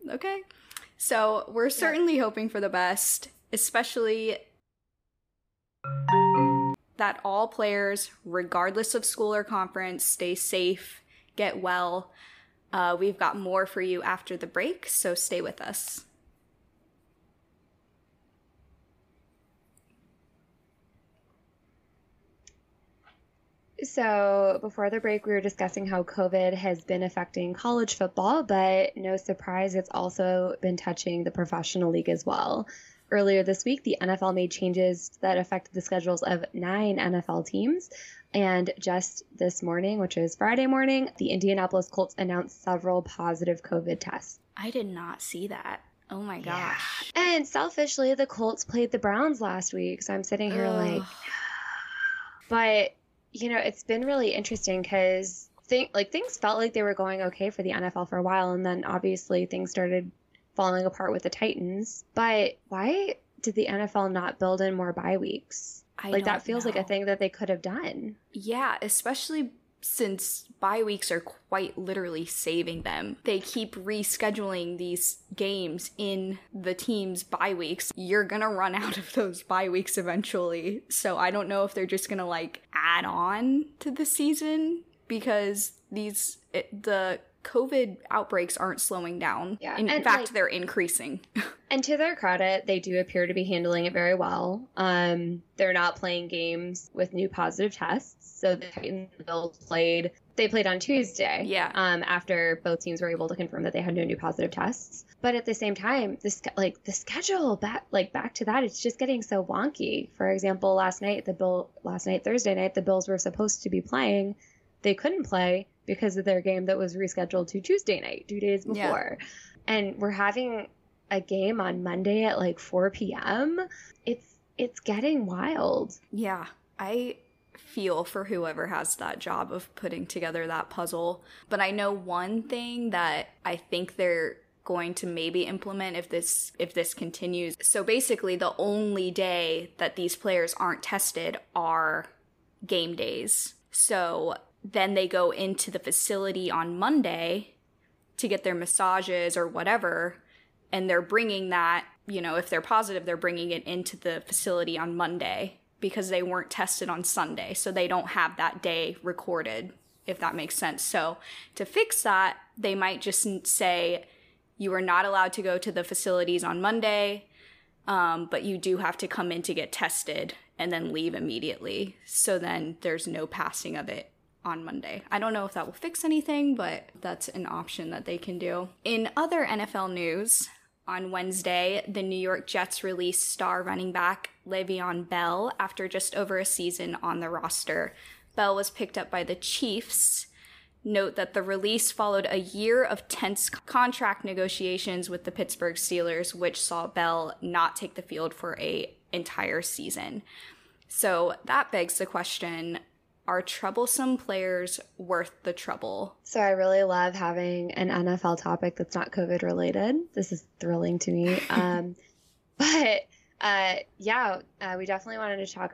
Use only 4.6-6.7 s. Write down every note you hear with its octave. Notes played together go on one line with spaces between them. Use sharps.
C#3
F#3 G4 A#5
C3 C#4 C5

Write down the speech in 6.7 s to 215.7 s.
that all players, regardless of school or conference, stay safe, get well. Uh, we've got more for you after the break, so stay with us. So, before the break, we were discussing how COVID has been affecting college football, but no surprise, it's also been touching the professional league as well. Earlier this week, the NFL made changes that affected the schedules of nine NFL teams. And just this morning, which is Friday morning, the Indianapolis Colts announced several positive COVID tests. I did not see that. Oh my gosh. Yeah. And selfishly, the Colts played the Browns last week. So I'm sitting here Ugh. like, but you know, it's been really interesting because think like things felt like they were going okay for the NFL for a while, and then obviously things started falling apart with the Titans. But why did the NFL not build in more bye weeks? I like that feels know. like a thing that they could have done. Yeah, especially since bye weeks are quite literally saving them. They keep rescheduling these games in the team's bye weeks. You're gonna run out of those bye weeks eventually. So I don't know if they're just gonna like add on to the season because these it, the COVID outbreaks aren't slowing down. Yeah. In and fact, like, they're increasing. and to their credit, they do appear to be handling it very well. Um, they're not playing games with new positive tests. So the Titans Bills played. They played on Tuesday. Yeah. Um, after both teams were able to confirm that they had no new positive tests. But at the same time, this like the schedule back like back to that, it's just getting so wonky. For example, last night the bill last night Thursday night the Bills were supposed to be playing, they couldn't play because of their game that was rescheduled to Tuesday night, two days before. Yeah. And we're having a game on Monday at like 4 p.m. It's it's getting wild. Yeah. I feel for whoever has that job of putting together that puzzle. But I know one thing that I think they're going to maybe implement if this if this continues. So basically the only day that these players aren't tested are game days. So then they go into the facility on Monday to get their massages or whatever and they're bringing that, you know, if they're positive, they're bringing it into the facility on Monday because they weren't tested on Sunday. So they don't have that day recorded, if that makes sense. So to fix that, they might just say, you are not allowed to go to the facilities on Monday, um, but you do have to come in to get tested and then leave immediately. So then there's no passing of it on Monday. I don't know if that will fix anything, but that's an option that they can do. In other NFL news, on Wednesday, the New York Jets released star running back Le'Veon Bell after just over a season on the roster. Bell was picked up by the Chiefs. Note that the release followed a year of tense contract negotiations with the Pittsburgh Steelers, which saw Bell not take the field for a entire season. So that begs the question are troublesome players worth the trouble? So I really love having an NFL topic that's not COVID related. This is thrilling to me. Um, but uh, yeah, uh, we definitely wanted to talk